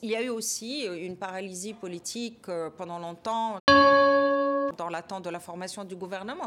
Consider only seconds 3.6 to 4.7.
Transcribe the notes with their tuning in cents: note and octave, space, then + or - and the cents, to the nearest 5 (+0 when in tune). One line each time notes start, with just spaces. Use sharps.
C#4 +40 C#5 +0